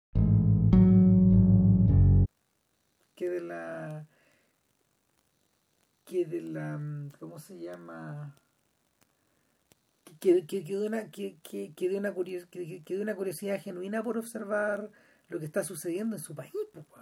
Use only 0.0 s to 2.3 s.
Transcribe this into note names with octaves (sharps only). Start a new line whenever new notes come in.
A1 G#2
A1 G#2 F#3
A1 G#2
F#1 F#2 C#3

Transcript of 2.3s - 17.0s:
que de la que de la ¿cómo se llama? Que, que, de una, que, que, que, de una que, de una curiosidad genuina por observar lo que está sucediendo en su país,